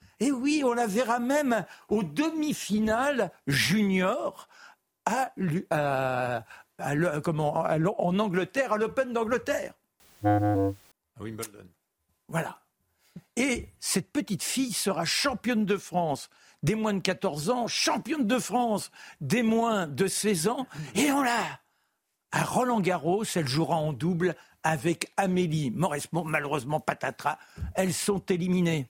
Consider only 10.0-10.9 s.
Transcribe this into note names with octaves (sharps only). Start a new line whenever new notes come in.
G#2
G#2
G2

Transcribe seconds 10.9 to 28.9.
À Wimbledon. Voilà. Et cette petite fille sera championne de France des moins de 14 ans, championne de France des moins de 16 ans. Et on l'a. À Roland Garros, elle jouera en double avec Amélie Mauresmo. Malheureusement, patatras, elles sont éliminées.